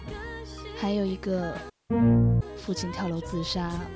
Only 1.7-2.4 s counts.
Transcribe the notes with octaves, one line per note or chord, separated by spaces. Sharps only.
A#1 A#2 A#3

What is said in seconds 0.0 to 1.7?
还有一个